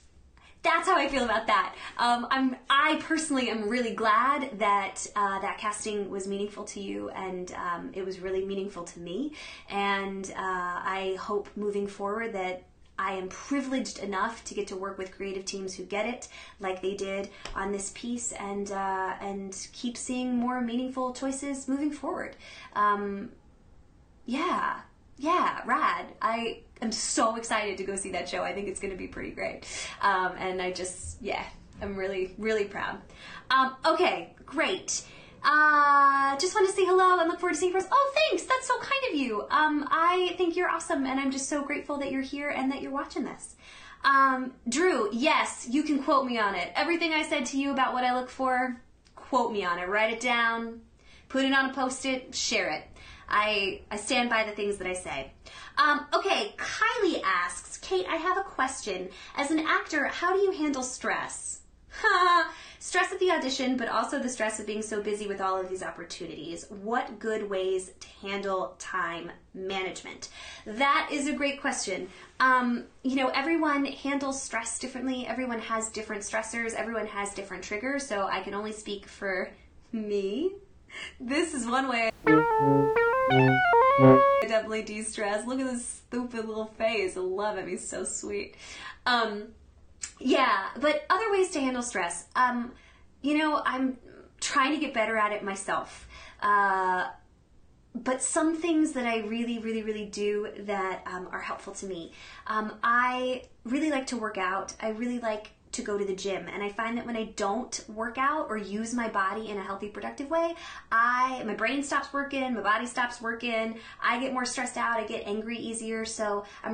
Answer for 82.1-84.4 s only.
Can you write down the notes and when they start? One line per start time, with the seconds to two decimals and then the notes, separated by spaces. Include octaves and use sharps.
82.26 D#3 A4
82.38 A#4
82.51 A4
82.61 C#3
82.96 A#4
83.13 C5
83.30 C3 F#5
83.39 A5
83.48 F#5
83.65 F5
83.73 A#4
83.82 C5
83.91 C#5
84.00 C3